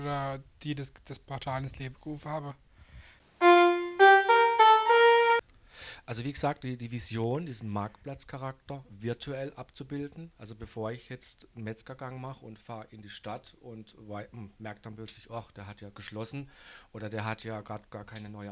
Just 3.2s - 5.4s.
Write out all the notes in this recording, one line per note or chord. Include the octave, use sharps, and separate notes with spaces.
F4
G4
A#4
A4
A#4